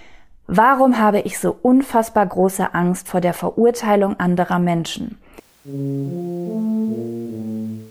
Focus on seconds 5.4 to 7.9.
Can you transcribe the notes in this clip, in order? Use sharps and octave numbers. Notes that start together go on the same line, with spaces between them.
C#3
F3
A3
A#2
A2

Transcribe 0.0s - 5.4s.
Warum habe ich so unfassbar große Angst vor der Verurteilung anderer Menschen?